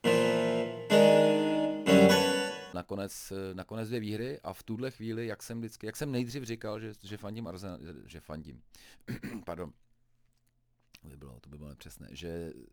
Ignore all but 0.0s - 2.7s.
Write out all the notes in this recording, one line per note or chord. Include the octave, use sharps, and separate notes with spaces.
A#2 E3 F3
D#3 G#3 D4
F#2 D3 G3 C#4
B4 C#5 F#5 A5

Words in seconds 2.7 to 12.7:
nakonec, nakonec dvě výhry a v tuhle chvíli, jak jsem vždycky, jak jsem nejdřív říkal, že, že fandím Arsenal, že fandím, pardon, by bylo, to by bylo nepřesné, že